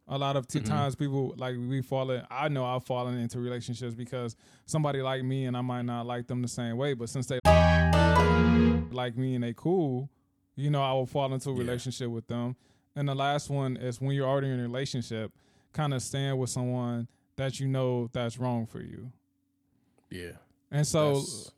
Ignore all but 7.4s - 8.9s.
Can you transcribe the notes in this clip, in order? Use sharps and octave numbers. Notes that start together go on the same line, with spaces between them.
E2 G4 D#5 G5 G#5 B5 C#6
E3 D4 D#4 A4 A5
F3 A#3 G#4 B4 F5